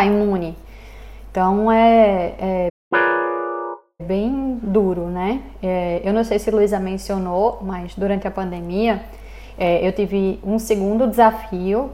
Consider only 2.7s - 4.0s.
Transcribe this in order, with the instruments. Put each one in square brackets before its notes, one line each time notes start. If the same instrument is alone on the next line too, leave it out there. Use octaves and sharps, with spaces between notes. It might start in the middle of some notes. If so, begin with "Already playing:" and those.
[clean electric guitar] F4 G#4 A#4 B4 C#5 D5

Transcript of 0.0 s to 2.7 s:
imune. Então é, é,